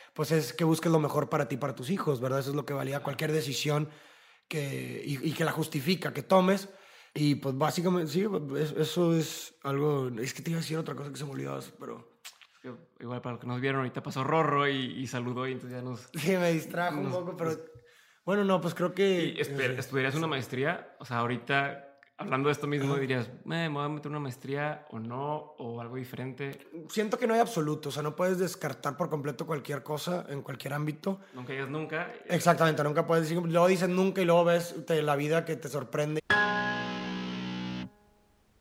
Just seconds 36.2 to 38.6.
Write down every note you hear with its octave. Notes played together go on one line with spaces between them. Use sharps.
B1 G#3 G#6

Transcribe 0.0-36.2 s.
pues es que busques lo mejor para ti, para tus hijos, ¿verdad? Eso es lo que valida cualquier decisión que, y, y que la justifica, que tomes. Y pues básicamente, sí, es- eso es algo, es que te iba a decir otra cosa que se me olvidó, pero... Igual para los que nos vieron, ahorita pasó Rorro y, y saludó y entonces ya nos... Sí, me distrajo un Nos- poco, pero bueno, no, pues creo que... Y esper- eh, ¿Estudiarías una maestría? O sea, ahorita, hablando de esto mismo, dirías, "Eh, me voy a meter una maestría o no, o algo diferente. siento que no hay absoluto, o sea, no puedes descartar por completo cualquier cosa en cualquier ámbito. Nunca digas nunca. Exactamente, nunca puedes decir, luego dices nunca y luego ves la vida que te sorprende